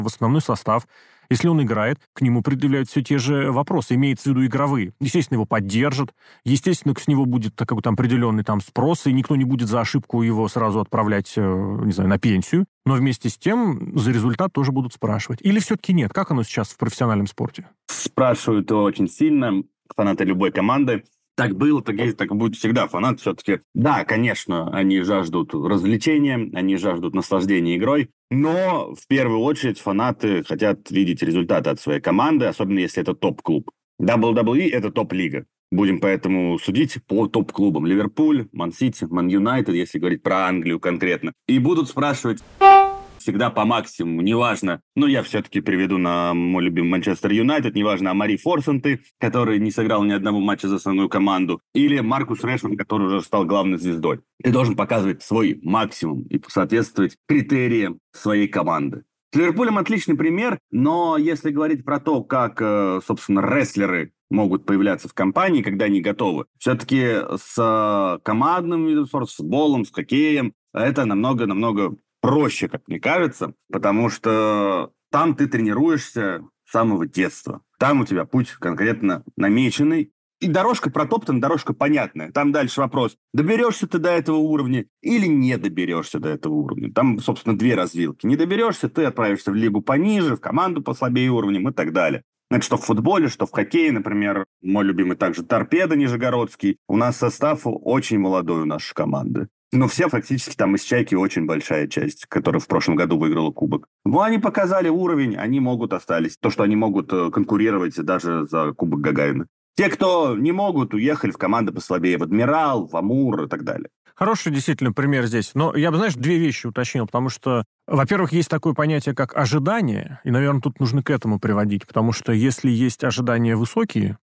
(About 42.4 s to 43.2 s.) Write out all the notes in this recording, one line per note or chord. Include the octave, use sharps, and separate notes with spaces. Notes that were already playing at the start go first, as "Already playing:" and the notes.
G4